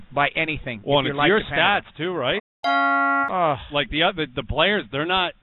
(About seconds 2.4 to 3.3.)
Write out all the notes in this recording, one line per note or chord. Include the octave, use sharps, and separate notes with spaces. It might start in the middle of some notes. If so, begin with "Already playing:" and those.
C#4 F5